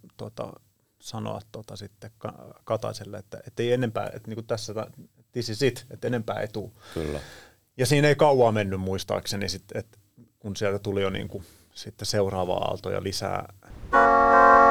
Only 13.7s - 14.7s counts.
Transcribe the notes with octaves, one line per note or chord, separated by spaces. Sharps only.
A#3 C#4 F#4 B4
C5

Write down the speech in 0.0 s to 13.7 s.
tuota, sanoa tuota, sitten Kataiselle, että, että ei enempää, että niin kuin tässä this is it, että enempää ei tule. Kyllä. Ja siinä ei kauaa mennyt muistaakseni, sit, että kun sieltä tuli jo niin sitten seuraava aalto ja lisää,